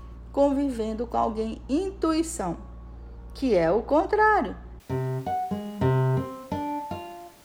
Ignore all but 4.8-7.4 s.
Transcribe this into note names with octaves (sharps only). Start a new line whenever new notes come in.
C3
F#5
G#3
C3
C4
D4
F4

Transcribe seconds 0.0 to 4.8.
convivendo com alguém intuição, que é o contrário,